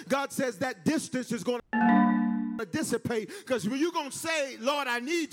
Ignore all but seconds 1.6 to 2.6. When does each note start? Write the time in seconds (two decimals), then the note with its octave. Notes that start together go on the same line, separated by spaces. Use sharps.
1.73 A#3
1.81 G3
1.89 D4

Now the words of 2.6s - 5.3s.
to dissipate because when you're going to say, Lord, I need